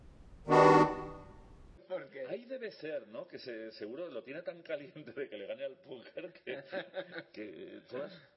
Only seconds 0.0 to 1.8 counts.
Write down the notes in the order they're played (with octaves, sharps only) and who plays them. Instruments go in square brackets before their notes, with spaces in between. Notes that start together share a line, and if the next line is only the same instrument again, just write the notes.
[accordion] D#3 G3 B3 D4 F#4